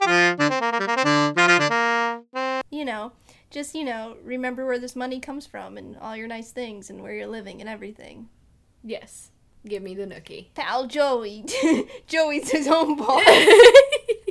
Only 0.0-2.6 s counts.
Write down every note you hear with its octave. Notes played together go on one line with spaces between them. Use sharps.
G4
F3 F4
D3 D4
C4
A#3
A#3
G3
A#3
C4
D3 D4
F3 F4
F3 F4
D3 D4
A#3
C4